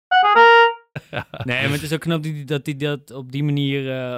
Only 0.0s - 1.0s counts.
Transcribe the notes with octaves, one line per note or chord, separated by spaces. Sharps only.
F#5
G#4
A#4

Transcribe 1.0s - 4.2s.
Nee, maar het is ook knap dat hij dat, op die manier,